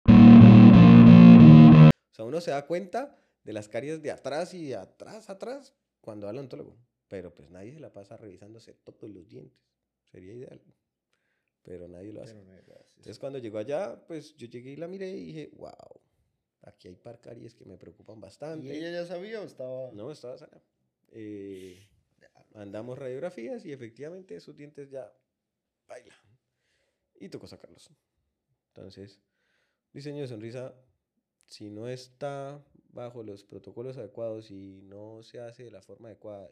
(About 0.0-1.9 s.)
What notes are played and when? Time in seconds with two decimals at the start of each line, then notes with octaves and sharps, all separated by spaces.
0.08 A#2 G3 A#3
0.41 A#2 G3 A#3
0.73 A#2 F3 A#3
1.06 A#2 F3 A#3
1.39 D#3 A#3
1.72 D#3 A#3